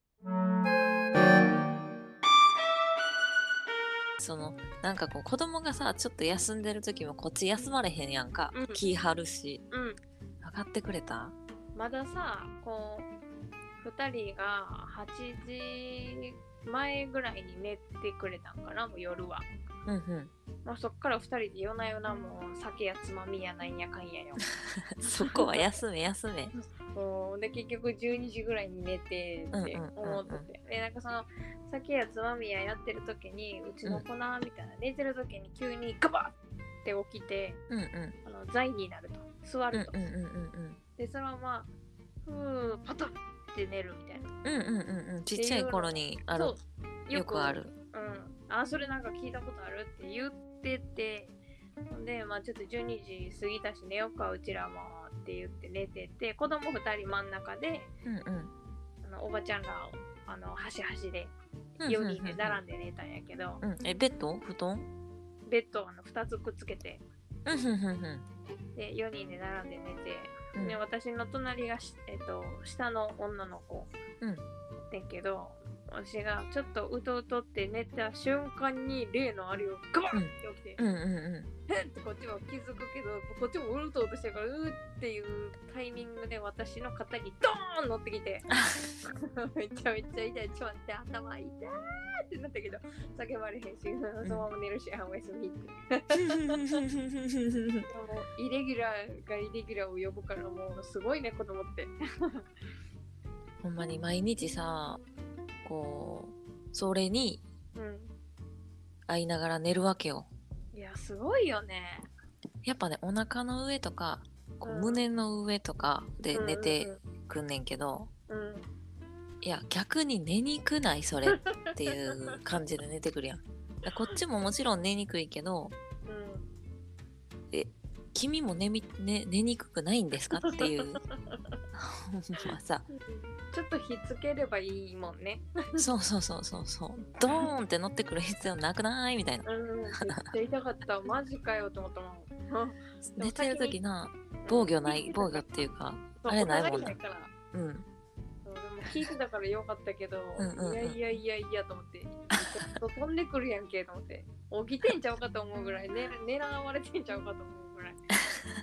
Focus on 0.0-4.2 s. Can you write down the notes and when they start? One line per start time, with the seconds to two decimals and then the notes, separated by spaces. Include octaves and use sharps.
0.23 F#3 A3
0.65 C5 G#5
1.15 D#3 F#3 A#3 C#5 D5 G5
2.23 D6
2.57 E5
2.98 F#6
3.67 A#4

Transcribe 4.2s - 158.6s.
そのなんかこう子供がさちょっと休んでる時もこっち休まれへんやんか、うん。気張るし。うん。分かってくれた？まださこ う2人が8時 前ぐらいに寝てくれたんかなもう夜は、うんうん。まあ、そっから2人で夜な夜なもう酒やつまみやなんやかんやよ。そこは休め休め。もう。で結局12時ぐらいに寝てって思ってて、でなんかその 酒やつまみややってる時にうちの子なみたいな、寝てる時に急にガバッって起きてうんうん。あの座位になると。座ると、うんうんうんうんでそのままふーパタッって寝るみたいな。うんうんうんうん。ちっちゃい頃にあるよくある。うん。あそれなんか聞いたことあるって言ってて。ほんでまあちょっと12時過ぎたし寝ようかうちらもって言って寝てて。子供2人真ん中でうんうん。あのおばちゃんらあの端々で うん4人で並んで寝たんやけど、うん。えベッド？布団？ベッドをあの2つくっつけて。うんうんうんうん。で4人で並んで寝て、うん。で私の隣がし、えっと、下の女の子うん。でんけど私がちょっとうとうとって寝た瞬間に例のあれをガバンって起きて、うん。うんうんへん。ってこっちも気づくけどこっちもうるとうとしてるからうーっていうタイミングで私の肩にドーン乗ってきてめちゃめちゃ痛いちょって頭痛いってなったけど叫ばれへんしそのまま寝るし、あおやすみって。もうイレギュラーがイレギュラーを呼ぶからもうすごいね子供って。ほんまに毎日さこうそれにうん会いながら寝るわけよ。いやすごいよね。やっぱねお腹の上とかこううん。胸の上とかで寝てくんねんけど、うん。うんいや逆に寝にくない？それっていう感じで寝てくるやん。だこっちももちろん寝にくいけどうん。君も寝み、ね、寝にくくないんですか？っていう。ほんまさちょっとひっつければいいもんね。そうそうそうそうそう。ドーンって乗ってくる必要なくない？みたいな。うん。めっちゃ痛かった。マジかよと思ったもん。寝てる時な防御ない防御っていうか あれないもんなお互いから。うん。そうでも聞いてたからよかったけど、うんうんうん。いやいやいやいやと思って、飛んでくるやんけと思って、起きてんちゃうかと思うぐらい、ね、狙われてんちゃうかと思うぐらい。